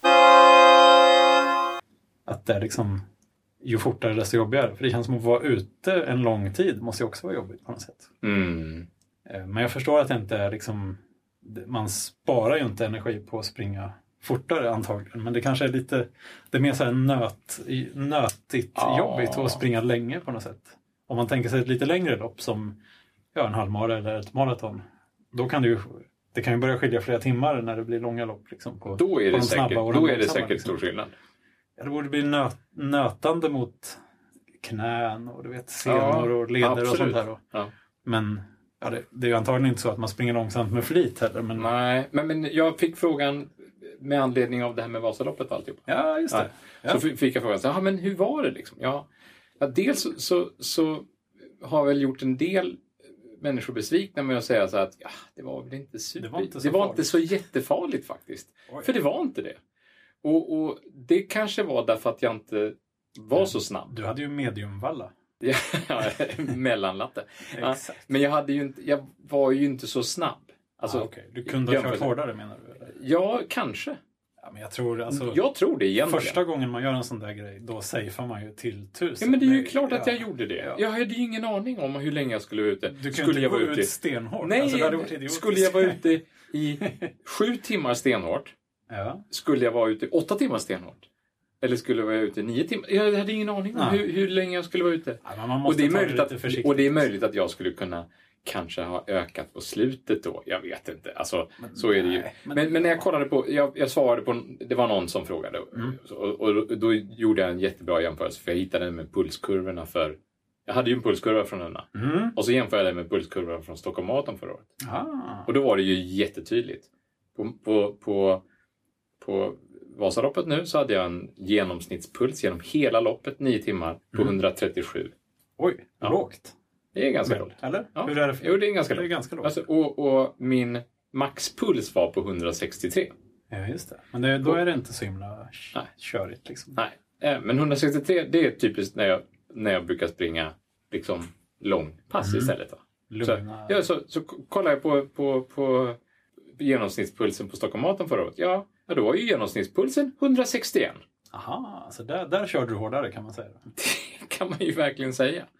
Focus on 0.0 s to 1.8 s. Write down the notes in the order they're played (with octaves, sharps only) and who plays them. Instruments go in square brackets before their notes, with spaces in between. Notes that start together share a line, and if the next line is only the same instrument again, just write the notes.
[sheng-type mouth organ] C#4 F4 C5 D#6 G6